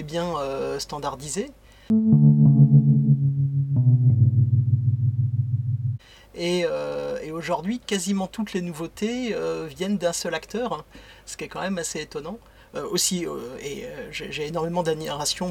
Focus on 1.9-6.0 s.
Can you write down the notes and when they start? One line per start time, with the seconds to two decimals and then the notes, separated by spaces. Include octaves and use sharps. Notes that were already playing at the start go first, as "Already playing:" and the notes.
Already playing: A3
2.12 D3
2.46 C#3
3.76 B2
4.10 G#2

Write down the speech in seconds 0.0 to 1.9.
bien standardiser.